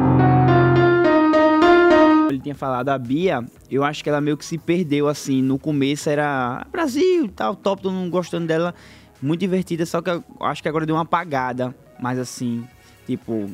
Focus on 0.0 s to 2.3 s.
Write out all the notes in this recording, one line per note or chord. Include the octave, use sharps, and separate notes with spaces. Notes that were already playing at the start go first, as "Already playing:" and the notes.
Already playing: F1 F2 C3 D#3 F#3
F#4
F4
F4
D#4
D#4
F4
D#4